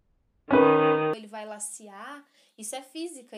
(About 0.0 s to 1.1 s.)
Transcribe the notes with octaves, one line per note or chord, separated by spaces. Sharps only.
D#3 C#4 B4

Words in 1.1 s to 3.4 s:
ele vai laciar, isso é física,